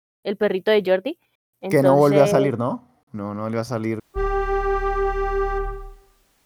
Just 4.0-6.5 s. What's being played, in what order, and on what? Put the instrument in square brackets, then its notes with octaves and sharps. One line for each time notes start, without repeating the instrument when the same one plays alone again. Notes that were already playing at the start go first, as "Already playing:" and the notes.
[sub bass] D1 [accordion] G4